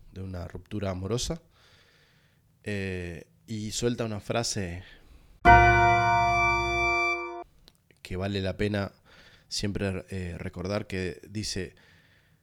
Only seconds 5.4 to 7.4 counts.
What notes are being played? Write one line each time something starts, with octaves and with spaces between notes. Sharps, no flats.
B1 A2 F4 B4 A#5 D6